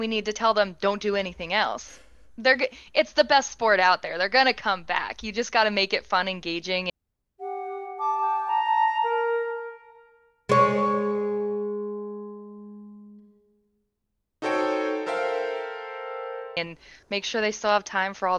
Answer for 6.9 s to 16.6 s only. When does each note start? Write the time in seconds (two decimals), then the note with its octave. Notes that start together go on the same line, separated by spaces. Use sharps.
7.40 G4 F#5
7.99 A5 D6
8.21 G5
8.48 A#5
9.04 A#4
10.49 G#3 C#5
14.42 D#4 F#4 A4 C5 C#5 G5
15.06 A4 A#4 C5 E5 F5 G5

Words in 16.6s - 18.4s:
and make sure they still have time for all